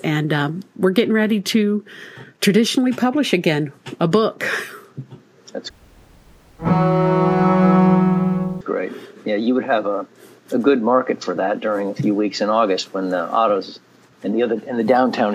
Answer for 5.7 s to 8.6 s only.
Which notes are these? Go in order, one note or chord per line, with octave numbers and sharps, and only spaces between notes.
E3 F#3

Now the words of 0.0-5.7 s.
and um, we're getting ready to traditionally publish again a book. That's